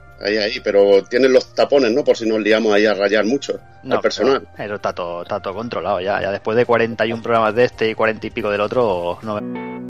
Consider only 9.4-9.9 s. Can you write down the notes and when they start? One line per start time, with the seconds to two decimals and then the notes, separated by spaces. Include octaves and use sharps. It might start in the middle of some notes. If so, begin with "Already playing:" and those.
Already playing: B2 F#3 B3
9.55 A4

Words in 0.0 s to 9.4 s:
Ahí, ahí, pero tienen los tapones, ¿no? Por si nos liamos ahí a rayar mucho no, al personal. Eso está todo, está todo controlado ya. Ya después de 41 programas de este y 40 y pico del otro, no me